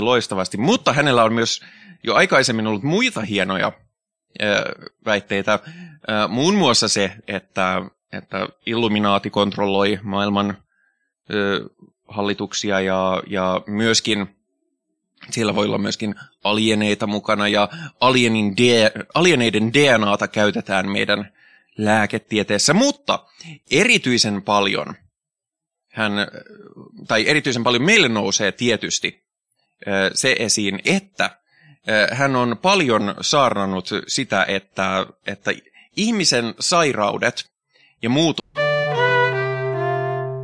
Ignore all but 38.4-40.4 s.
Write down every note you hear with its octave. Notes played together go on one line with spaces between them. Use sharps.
D3 D5
D3
C3 B4
G4
F4